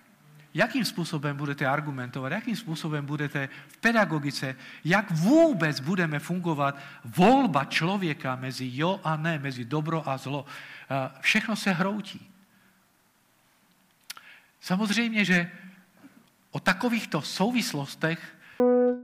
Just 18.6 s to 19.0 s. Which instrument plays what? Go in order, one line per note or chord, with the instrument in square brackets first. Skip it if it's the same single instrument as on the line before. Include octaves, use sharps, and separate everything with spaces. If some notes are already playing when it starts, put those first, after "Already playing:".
Already playing: [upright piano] B3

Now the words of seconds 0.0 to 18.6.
Jakým způsobem budete argumentovat, jakým způsobem budete v pedagogice, jak vůbec budeme fungovat volba člověka mezi jo a ne, mezi dobro a zlo. Všechno se hroutí. Samozřejmě, že o takovýchto souvislostech